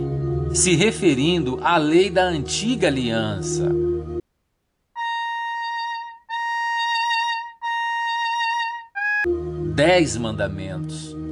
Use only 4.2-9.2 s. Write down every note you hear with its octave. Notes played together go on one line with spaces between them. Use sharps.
A#5
A#5
A#5
G#5